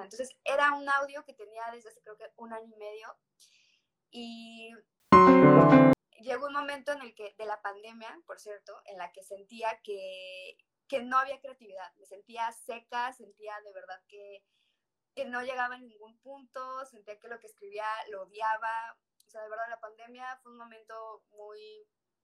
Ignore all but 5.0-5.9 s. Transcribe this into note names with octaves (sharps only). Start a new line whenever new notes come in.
F#3 C6
C4
D3
E3
C4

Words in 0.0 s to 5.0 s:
Entonces era un audio que tenía desde hace creo que un año y medio y